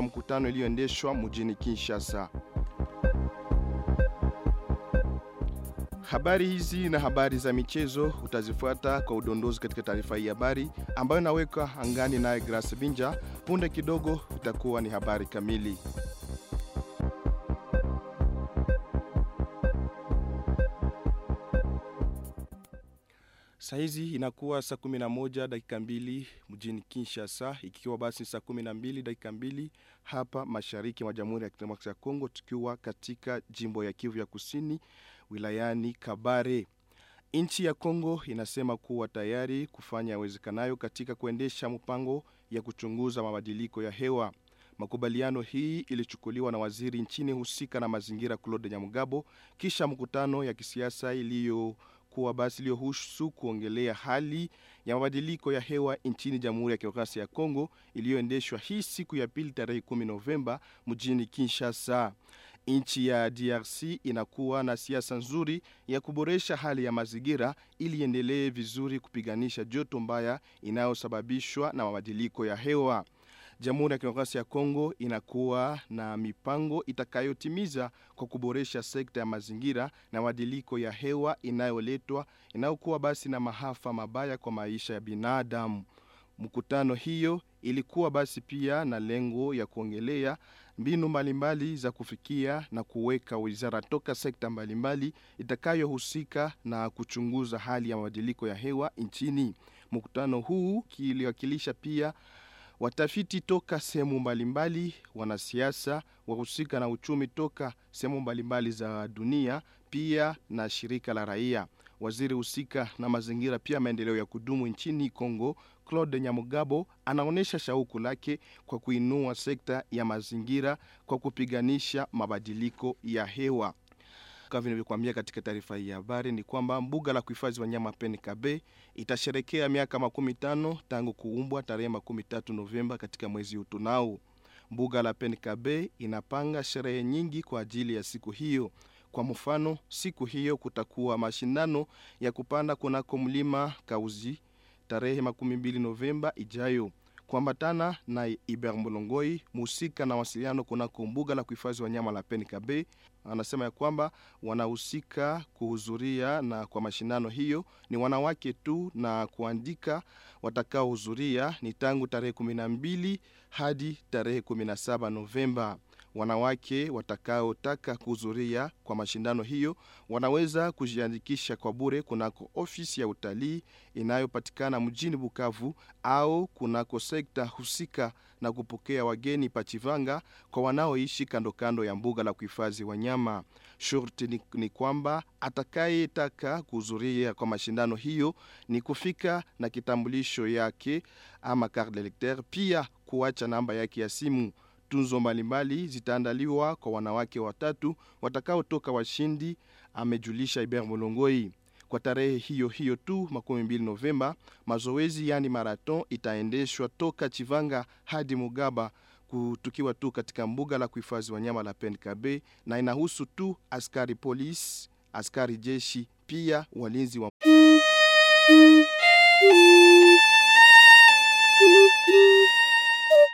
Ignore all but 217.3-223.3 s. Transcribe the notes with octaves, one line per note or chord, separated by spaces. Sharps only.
D#4 D#5
D#4
F5
G4
F4 A5
A5
A#5
A5
G4
F4
G4
F4
G4 A#5
D#5
D5